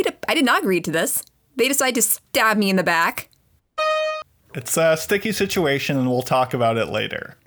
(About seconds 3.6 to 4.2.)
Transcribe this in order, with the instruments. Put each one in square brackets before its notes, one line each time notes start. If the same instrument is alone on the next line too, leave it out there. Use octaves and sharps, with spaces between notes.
[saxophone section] D#5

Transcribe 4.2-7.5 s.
It's a sticky situation, and we'll talk about it later.